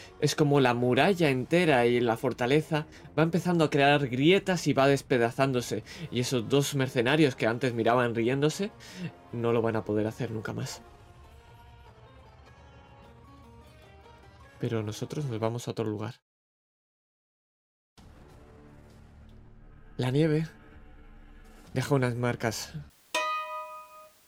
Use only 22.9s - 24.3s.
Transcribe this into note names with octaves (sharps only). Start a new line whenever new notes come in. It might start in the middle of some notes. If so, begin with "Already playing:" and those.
D#5 B5